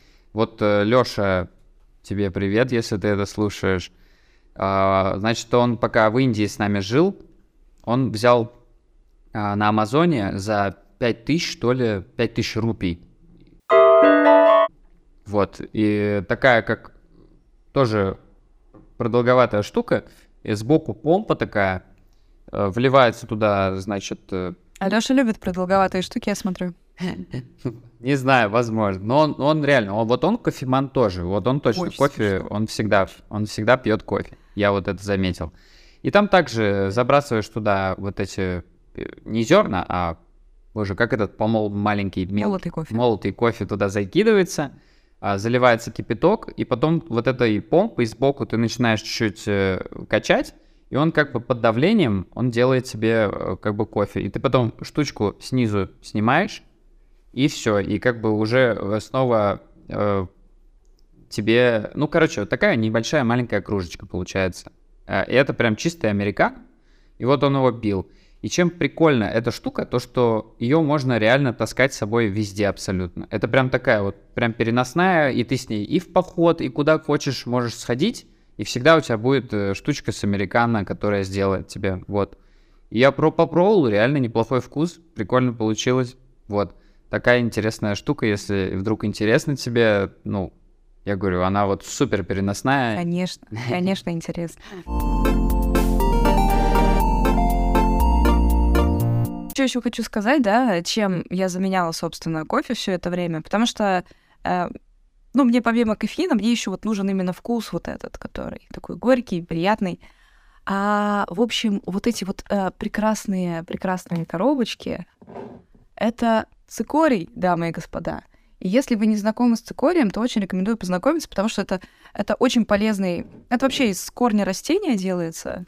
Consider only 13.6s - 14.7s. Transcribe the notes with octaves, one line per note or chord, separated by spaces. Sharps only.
G4 A#4 E5 C6 D#6
D4 B4 D#5
D5 E5 A5 B5
D#5 C6 C#6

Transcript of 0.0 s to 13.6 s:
Вот, э, Лёша, тебе привет, если ты это слушаешь. А, значит, он пока в Индии с нами жил, он взял а, на Амазоне за 5000, что ли, 5000 рупий.